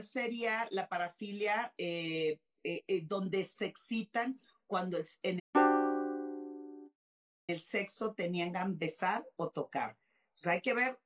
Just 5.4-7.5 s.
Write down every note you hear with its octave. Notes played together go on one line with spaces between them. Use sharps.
D4 F#4 G4 C5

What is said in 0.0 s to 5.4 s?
sería la parafilia eh, eh, eh, donde se excitan cuando en